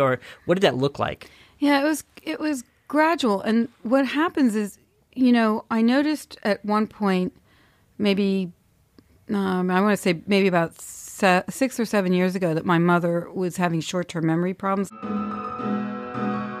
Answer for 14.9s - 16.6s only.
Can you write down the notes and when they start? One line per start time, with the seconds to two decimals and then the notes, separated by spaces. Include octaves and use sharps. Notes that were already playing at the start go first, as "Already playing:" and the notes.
Already playing: A2 D#6 E6
15.03 A2 G#3 B3 D#6
15.17 E6
15.31 D#6
15.44 D#6
15.58 B2 G#3 B3 E6
16.03 E6
16.14 B2 G#3 B3 D#6
16.34 C#6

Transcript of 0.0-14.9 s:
Or what did that look like? Yeah, it was it was gradual. And what happens is, you know, I noticed at one point, maybe um, I want to say maybe about se- six or seven years ago that my mother was having short term memory problems.